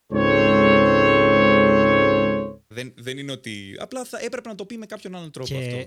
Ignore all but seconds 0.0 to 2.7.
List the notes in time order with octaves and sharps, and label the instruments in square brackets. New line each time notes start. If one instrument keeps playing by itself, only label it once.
[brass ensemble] C#2 G#2 C4 A4 C5 C#5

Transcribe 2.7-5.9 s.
Δεν, δεν είναι ότι. Απλά θα έπρεπε να το πει με κάποιον άλλον τρόπο Και αυτό.